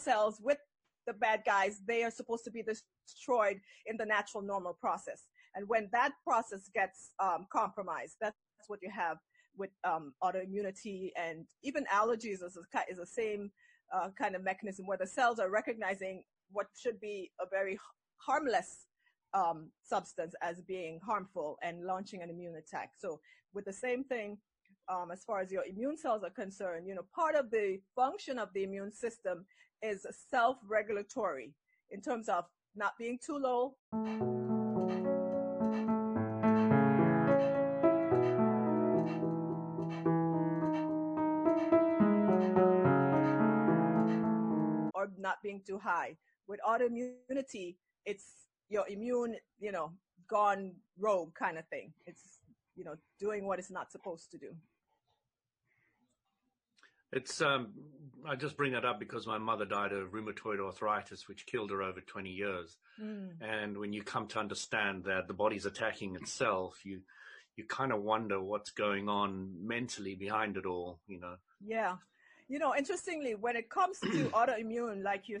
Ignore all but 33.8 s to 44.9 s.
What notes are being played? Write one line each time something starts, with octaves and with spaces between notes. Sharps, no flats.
A3
B2
A3
F#3
C#4
C#4
A3
A3
A2
A3
C#3
E3
C#4
C#4
E4
B2
A3
D#4
E3
E3
E3
E3
E3
D#4
D#4
D#4
D#4
E4
E4
G#3
F#3
F#3
C#3
D#4
A3
E3
A3
A3
D#3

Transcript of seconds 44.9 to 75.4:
or not being too high. With autoimmunity, it's your immune, you know, gone rogue kind of thing. It's, you know, doing what it's not supposed to do. It's um, I just bring that up because my mother died of rheumatoid arthritis, which killed her over 20 years. Mm. And when you come to understand that the body's attacking itself, you you kind of wonder what's going on mentally behind it all, you know. Yeah. You know, interestingly, when it comes to autoimmune, like you're